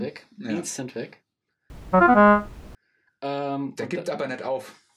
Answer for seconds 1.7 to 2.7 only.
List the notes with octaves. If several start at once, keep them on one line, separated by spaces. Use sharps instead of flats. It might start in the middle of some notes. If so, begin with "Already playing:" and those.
F#3
F4
B3
G#3